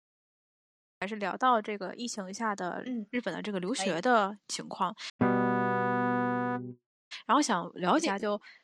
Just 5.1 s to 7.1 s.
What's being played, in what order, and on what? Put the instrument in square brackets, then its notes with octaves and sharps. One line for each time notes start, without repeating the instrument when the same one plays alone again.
[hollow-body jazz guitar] B2 G3 [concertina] B3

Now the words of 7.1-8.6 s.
然后想了解一下，就